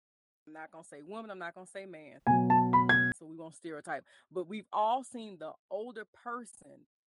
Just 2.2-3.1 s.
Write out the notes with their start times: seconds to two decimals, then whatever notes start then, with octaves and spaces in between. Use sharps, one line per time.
2.27 B2 F#3 G#5
2.50 A5
2.73 B5
2.89 G#6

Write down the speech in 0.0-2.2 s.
I'm not gonna say woman. I'm not gonna say man.